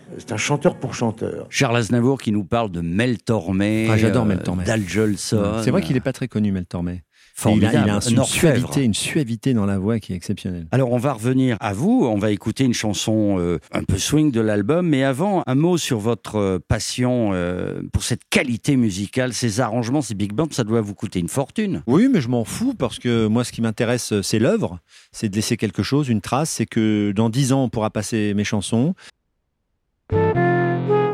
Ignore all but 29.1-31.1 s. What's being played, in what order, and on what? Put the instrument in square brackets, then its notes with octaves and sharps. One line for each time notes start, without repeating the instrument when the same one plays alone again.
[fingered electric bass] G2 E3 [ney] A4
[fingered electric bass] C3 F3 [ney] F4
[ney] G#4